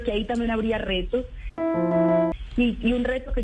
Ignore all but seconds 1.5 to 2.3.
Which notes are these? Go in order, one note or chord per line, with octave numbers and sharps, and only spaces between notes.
E4
F3
E4
E4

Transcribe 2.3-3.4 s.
Y, un reto que